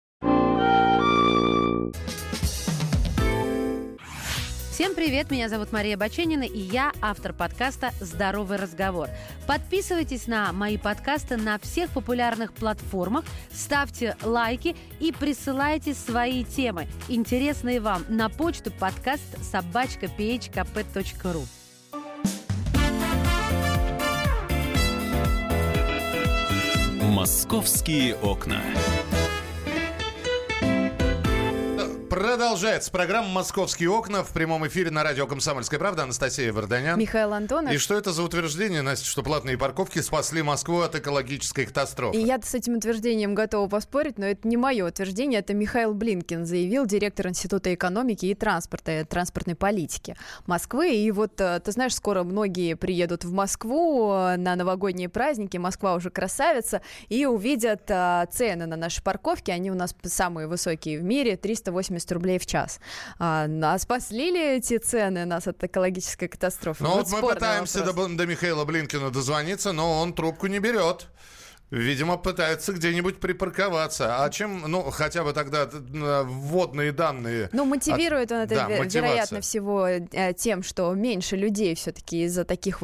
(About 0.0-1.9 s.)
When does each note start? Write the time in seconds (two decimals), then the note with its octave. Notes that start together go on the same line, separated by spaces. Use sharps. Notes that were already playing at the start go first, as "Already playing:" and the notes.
0.24 A#1 C4 D4
0.57 A#4 G5
1.01 D6